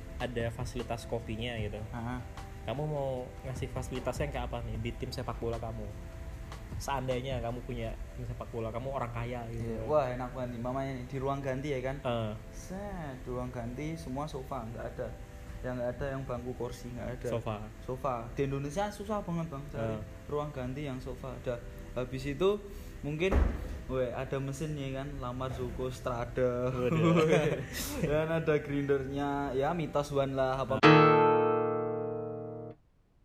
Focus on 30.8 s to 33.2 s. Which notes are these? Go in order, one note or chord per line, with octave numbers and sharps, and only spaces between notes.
A#2 D#3 A4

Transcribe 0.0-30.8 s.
ada fasilitas kopinya gitu. Aha. Kamu mau ngasih fasilitasnya kayak apa nih di tim sepak bola kamu? Seandainya kamu punya sepak bola, kamu orang kaya gitu. Iya. Wah, enak banget nih. Mamanya nih, di ruang ganti ya kan. Eh, Set, di ruang ganti semua sofa nggak ada. Yang nggak ada yang bangku kursi nggak ada. Sofa. Sofa. Di Indonesia susah banget bang cari Eh. ruang ganti yang sofa ada. Habis itu mungkin Weh, ada mesinnya kan, lamar suku strada, dan ada grindernya, ya mitos one lah, apa Ah.